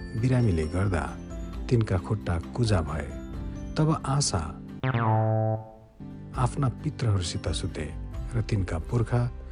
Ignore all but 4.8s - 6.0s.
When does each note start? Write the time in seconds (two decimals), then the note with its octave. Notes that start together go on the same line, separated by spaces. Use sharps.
4.84 C3
4.94 A#2
5.04 A2